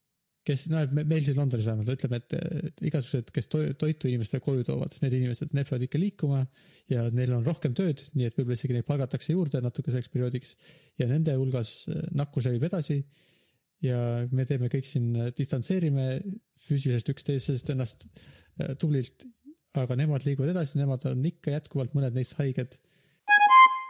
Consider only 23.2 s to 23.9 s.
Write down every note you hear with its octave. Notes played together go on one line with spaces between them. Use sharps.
G#5
G#5
C6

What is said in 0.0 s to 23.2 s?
kes, noh, et me- meil siin Londonis vähemalt ütleme, et, igasugused, kes to, toitu inimestele koju toovad, need inimesed, need peavad ikka liikuma ja neil on rohkem tööd, nii et võib-olla isegi neid palgatakse juurde natuke selleks perioodiks ja nende hulgas äh, nakkus levib edasi ja me teeme kõik siin, distantseerime füüsiliselt üksteisest ennast äh, tublilt, aga nemad liiguvad edasi, nemad on ikka jätkuvalt mõned neist haiged